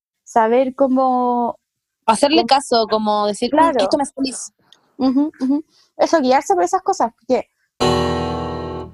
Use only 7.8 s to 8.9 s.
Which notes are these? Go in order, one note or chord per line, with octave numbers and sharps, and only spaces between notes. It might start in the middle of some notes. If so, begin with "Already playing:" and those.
E2 B2 D#3 D#4 E5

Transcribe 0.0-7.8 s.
saber cómo, Hacerle caso, como decir, "Mm, Claro. esto me hace feliz. eso, guiarse por esas cosas, porque